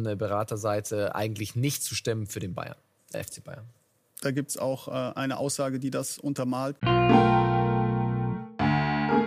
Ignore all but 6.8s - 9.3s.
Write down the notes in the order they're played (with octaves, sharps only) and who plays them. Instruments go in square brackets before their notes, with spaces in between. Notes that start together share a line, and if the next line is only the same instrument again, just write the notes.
[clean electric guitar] B1 F4
[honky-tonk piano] A3 A#4 G5
D2
A3 G#4 A#4